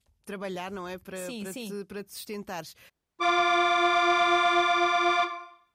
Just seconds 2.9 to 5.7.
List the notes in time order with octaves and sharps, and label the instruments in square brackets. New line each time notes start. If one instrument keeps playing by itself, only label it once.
[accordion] F4 D6